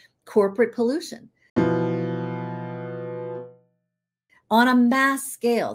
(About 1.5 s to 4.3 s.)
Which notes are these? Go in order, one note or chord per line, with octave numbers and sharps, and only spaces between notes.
B2 E3 F3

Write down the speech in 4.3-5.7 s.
on a mass scale.